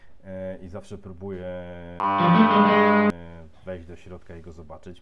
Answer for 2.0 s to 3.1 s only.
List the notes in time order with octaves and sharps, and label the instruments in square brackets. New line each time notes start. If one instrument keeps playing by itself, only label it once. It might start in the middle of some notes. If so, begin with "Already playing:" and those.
Already playing: [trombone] G2
[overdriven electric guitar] F3
A3
G#3
G#3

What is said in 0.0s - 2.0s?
y, i zawsze próbuję